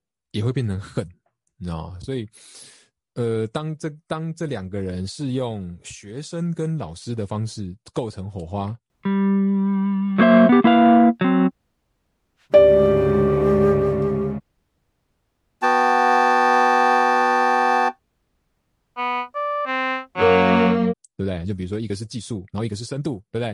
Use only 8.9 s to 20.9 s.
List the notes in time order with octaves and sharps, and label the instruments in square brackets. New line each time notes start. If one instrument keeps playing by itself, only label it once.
[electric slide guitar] G3
F#3 A3 A#3 C5 E5
B3 G4
A#3 E4 B4 F5
F#3 C4
[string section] D2 G#2 C#3 [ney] G4 [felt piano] D5
[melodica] B3 F#4 G5 A5
[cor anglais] B3
D5
C4
[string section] F#2 A#3 [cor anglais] F#3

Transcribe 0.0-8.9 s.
也会变成恨，你知道吗？所以，呃，当这当这两个人是用学生跟老师的方式构成火花，